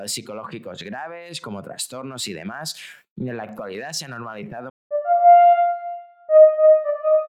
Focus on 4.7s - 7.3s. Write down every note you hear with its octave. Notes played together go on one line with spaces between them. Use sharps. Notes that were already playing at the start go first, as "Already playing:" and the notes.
D5
F5
F5
D#5
D#5
D5
D#5